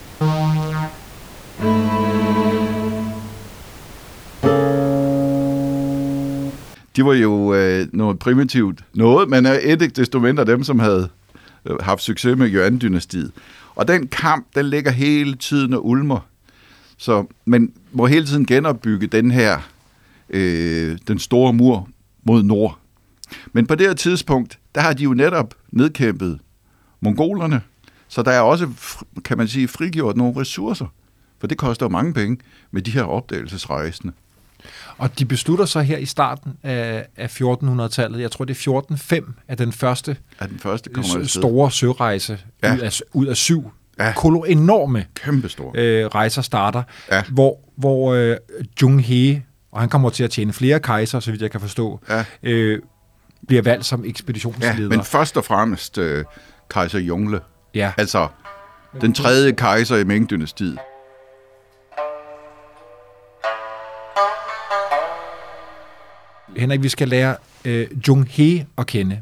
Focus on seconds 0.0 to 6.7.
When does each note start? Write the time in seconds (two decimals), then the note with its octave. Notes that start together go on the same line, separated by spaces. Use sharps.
0.21 D#3
1.58 G#2 A3 E4
4.43 C#3 A#3 C#4 G#4 A4